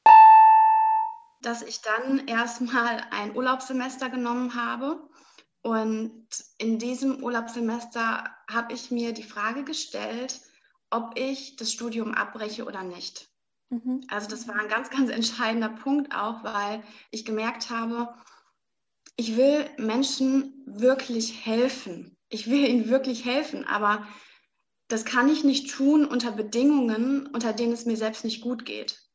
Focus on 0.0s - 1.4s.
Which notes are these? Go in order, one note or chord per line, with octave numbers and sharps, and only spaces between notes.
A5 A#5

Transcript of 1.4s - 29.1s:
dass ich dann erstmal ein Urlaubssemester genommen habe. Und in diesem Urlaubssemester habe ich mir die Frage gestellt, ob ich das Studium abbreche oder nicht. Mhm. Also das war ein ganz, ganz entscheidender Punkt auch, weil ich gemerkt habe, ich will Menschen wirklich helfen. Ich will ihnen wirklich helfen, aber das kann ich nicht tun unter Bedingungen, unter denen es mir selbst nicht gut geht.